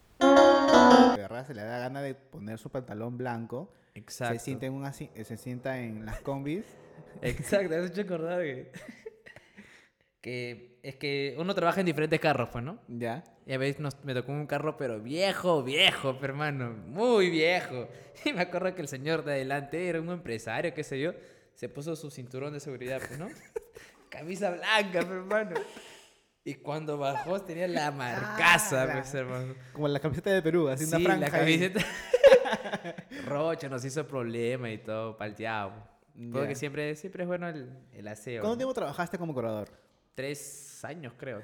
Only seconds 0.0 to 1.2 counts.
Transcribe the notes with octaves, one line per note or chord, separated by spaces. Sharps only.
C#4 F4
D#4 F4
D#4
B3 D4 E4
A#3 C4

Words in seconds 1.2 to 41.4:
verdad se le da gana de poner su pantalón blanco. Exacto. Se sienta en, un asi- se sienta en las combis. Exacto, has hecho acordar que... que es que uno trabaja en diferentes carros, pues, ¿no? Ya. Y a veces nos- me tocó un carro, pero viejo, viejo, hermano, muy viejo. Y me acuerdo que el señor de adelante era un empresario, qué sé yo, se puso su cinturón de seguridad, pues, ¿no? Camisa blanca, pero, hermano. Y cuando bajó tenía la marcaza, Ah, la- pues, hermano. Como la camiseta de Perú, así una Sí, franja. la camiseta. Rocha nos hizo problema y todo, palteado. Porque Ya. siempre, siempre es bueno el, el aseo. ¿Cuánto ¿no? tiempo trabajaste como cobrador? Tres años, creo.